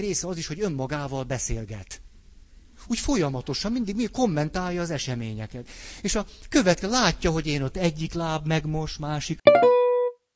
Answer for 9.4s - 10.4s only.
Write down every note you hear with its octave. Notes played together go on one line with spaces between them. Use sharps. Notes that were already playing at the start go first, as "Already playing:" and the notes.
D5
F5
B4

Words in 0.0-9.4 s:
része az is, hogy önmagával beszélget. Úgy folyamatosan, mindig, mindig kommentálja az eseményeket. És a következő látja, hogy én ott egyik láb megmos, másik